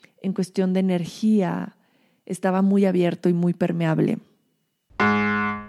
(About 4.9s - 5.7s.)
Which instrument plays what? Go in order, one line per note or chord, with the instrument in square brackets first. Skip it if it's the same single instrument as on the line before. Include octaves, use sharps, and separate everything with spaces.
[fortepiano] G#2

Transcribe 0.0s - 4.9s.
en cuestión de energía estaba muy abierto y muy permeable.